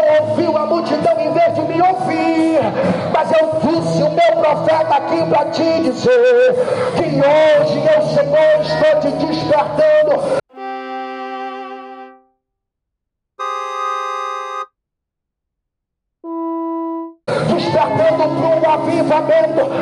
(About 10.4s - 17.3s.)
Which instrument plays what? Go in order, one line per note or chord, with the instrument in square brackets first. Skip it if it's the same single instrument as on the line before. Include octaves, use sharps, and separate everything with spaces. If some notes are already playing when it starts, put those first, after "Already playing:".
[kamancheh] C4 G4
[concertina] G4 G#4 C5 D#6
[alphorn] E4